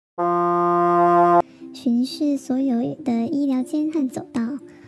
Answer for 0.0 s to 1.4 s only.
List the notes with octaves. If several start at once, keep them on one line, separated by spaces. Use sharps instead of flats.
F3